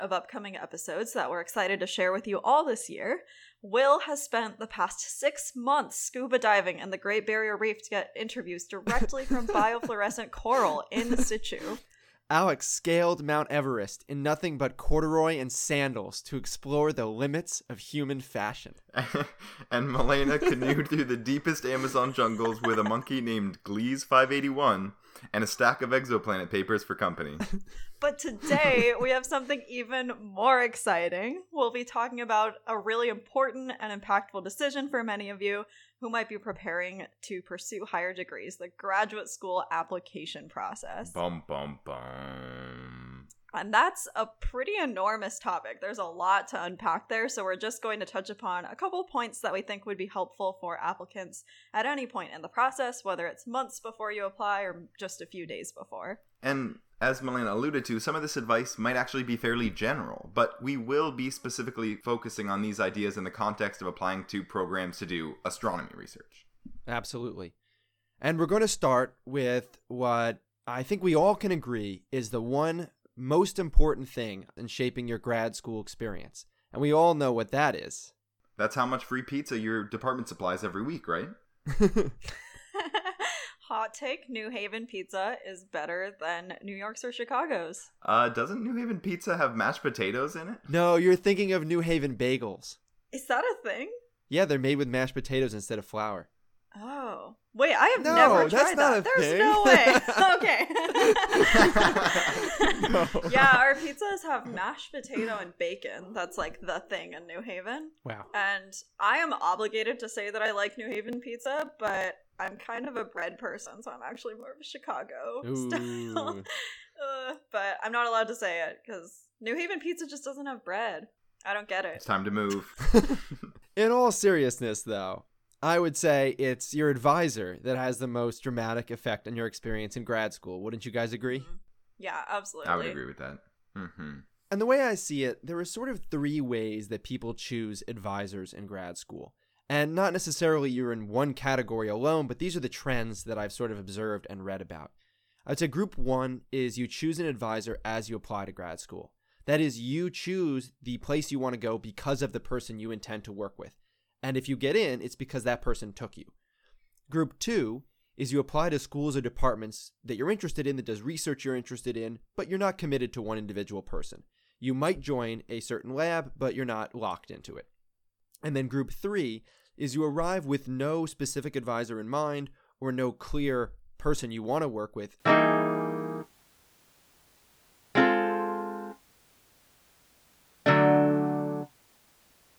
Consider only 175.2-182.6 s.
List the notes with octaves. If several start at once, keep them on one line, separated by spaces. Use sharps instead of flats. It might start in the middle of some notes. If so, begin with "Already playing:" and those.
E3 G3 A#3 D#4 G#4
G#3 C4 F4 A4
D3 F#3 A3 D4